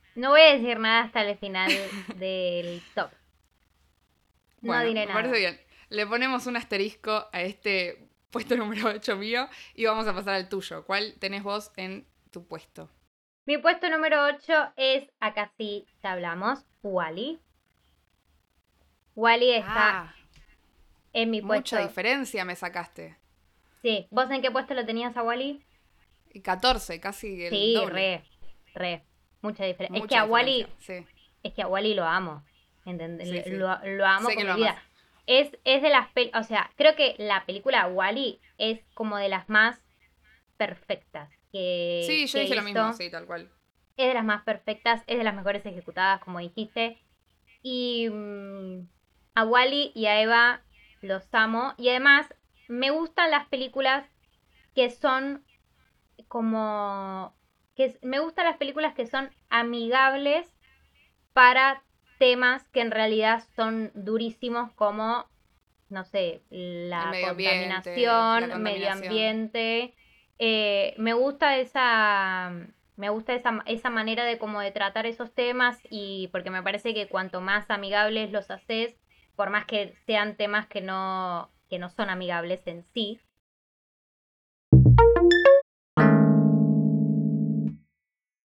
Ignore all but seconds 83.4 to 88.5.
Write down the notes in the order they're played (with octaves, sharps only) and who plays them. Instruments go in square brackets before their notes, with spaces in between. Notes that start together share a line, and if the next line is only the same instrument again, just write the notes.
[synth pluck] C2
B1
A#4
F4
A6
C#5
[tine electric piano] D#3 G#3 A3 C#4